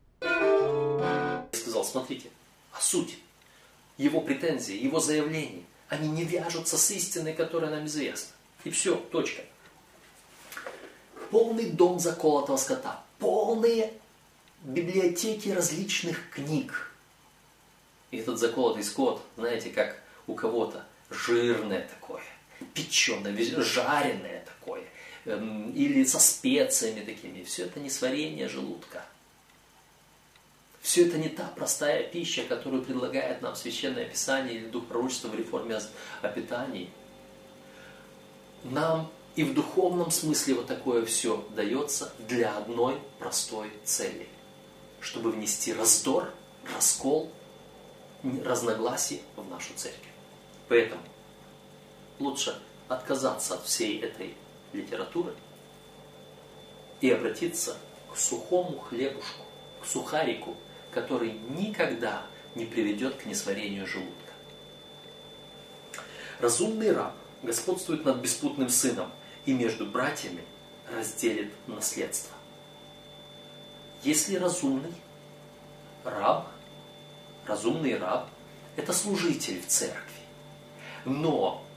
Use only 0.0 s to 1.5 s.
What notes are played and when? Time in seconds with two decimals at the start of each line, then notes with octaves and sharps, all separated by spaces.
0.22 E4 F4 B4
0.39 D#4 G4 A4
0.63 C#3
0.99 C#3 F3 B3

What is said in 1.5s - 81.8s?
сказал, смотрите, а суть, его претензии, его заявления, они не вяжутся с истиной, которая нам известна. И все, точка. Полный дом заколотого скота, полные библиотеки различных книг. И этот заколотый скот, знаете, как у кого-то жирное такое, печеное, жареное такое, Эм, или со специями такими. Все это не сварение желудка. Все это не та простая пища, которую предлагает нам Священное Писание или Дух Пророчества в реформе о питании. Нам и в духовном смысле вот такое все дается для одной простой цели. Чтобы внести раздор, раскол, разногласие в нашу церковь. Поэтому лучше отказаться от всей этой литературы и обратиться к сухому хлебушку, к сухарику, который никогда не приведет к несварению желудка. Разумный раб господствует над беспутным сыном и между братьями разделит наследство. Если разумный раб, разумный раб– это служитель в церкви, но